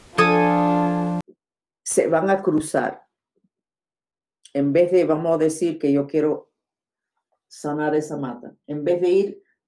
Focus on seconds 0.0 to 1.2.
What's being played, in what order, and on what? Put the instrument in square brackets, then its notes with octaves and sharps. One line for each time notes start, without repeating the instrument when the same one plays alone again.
[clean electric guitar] F3 [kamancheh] D4 F4 [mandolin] A4 G#5 D#6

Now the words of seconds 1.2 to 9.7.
se van a cruzar. En vez de, vamos a decir que yo quiero sanar esa mata, en vez de ir